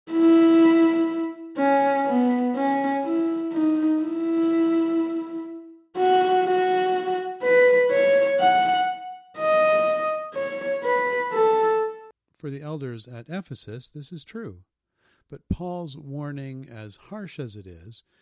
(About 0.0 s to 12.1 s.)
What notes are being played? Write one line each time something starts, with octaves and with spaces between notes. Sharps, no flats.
E4
C#4
B3
C#4
E4
D#4
E4
F#4
F#4
B4
C#5
F#5
D#5
C#5
B4
A4